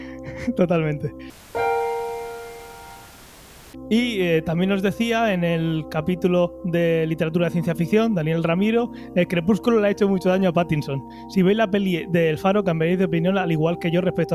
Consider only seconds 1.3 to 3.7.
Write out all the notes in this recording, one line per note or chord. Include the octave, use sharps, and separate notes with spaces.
A#4 F5 G5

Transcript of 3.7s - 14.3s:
Y eh, también nos decía en el capítulo de literatura de ciencia ficción, Daniel Ramiro, el crepúsculo le ha hecho mucho daño a Pattinson. Si veis la peli de El Faro, cambiaréis de opinión al igual que yo respecto